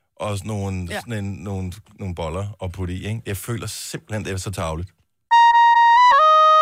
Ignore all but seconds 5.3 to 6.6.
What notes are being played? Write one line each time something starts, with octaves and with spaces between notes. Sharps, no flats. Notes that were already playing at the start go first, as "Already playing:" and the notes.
A#5
A#5
A#5
B5
C#5
D#5